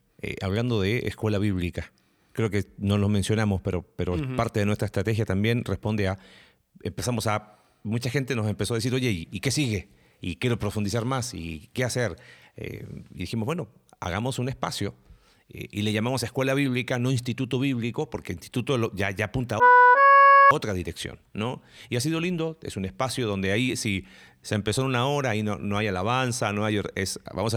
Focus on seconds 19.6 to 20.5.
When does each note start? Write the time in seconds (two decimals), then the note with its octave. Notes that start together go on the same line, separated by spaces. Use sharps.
19.61 B4
19.96 C#5